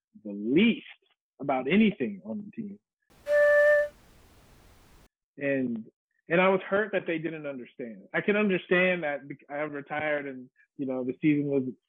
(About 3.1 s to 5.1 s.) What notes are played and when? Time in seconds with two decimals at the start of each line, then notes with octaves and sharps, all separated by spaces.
3.28 D5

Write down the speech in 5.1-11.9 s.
And, and I was hurt that they didn't understand. I can understand that I retired and, you know, the season was,